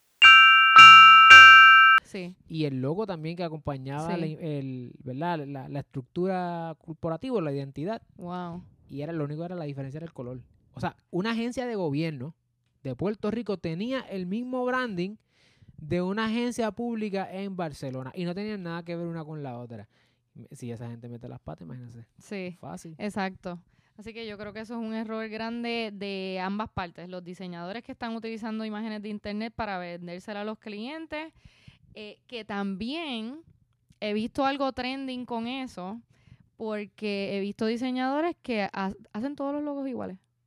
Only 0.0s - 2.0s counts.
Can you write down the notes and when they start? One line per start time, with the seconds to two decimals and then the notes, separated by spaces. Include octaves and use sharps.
0.22 E6 G6 D7 F7
0.76 E6 G6 D7 F7
1.30 E6 G6 D7 F7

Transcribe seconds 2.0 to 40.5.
sí. Y el logo también que acompañaba Sí. la, el, ¿verdad? La, la estructura corporativa, la identidad. Wow. Y era lo único era la diferencia era el color. O sea, una agencia de gobierno de Puerto Rico tenía el mismo branding de una agencia pública en Barcelona y no tenían nada que ver una con la otra. Si esa gente mete las patas, imagínense. Sí. Fácil. Exacto. Así que yo creo que eso es un error grande de ambas partes. Los diseñadores que están utilizando imágenes de internet para vendérsela a los clientes, eh, que también he visto algo trending con eso, porque he visto diseñadores que ha- hacen todos los logos iguales.